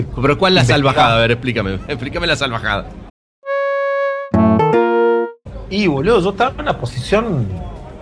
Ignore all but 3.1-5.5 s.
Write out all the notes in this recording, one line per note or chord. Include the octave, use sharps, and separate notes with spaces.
C#5
F#2 A2 A3
D#3 A4
A#3 F4 A#4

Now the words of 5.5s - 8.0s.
Y boludo, yo estaba en una posición